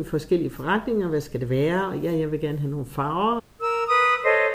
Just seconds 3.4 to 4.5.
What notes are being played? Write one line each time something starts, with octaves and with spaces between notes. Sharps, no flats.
A#4 E6
B4 D#6
A4 C5 C#5 D#5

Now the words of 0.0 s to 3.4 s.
forskellige forretninger. Hvad skal det være? Og ja, jeg vil gerne have nogle farver.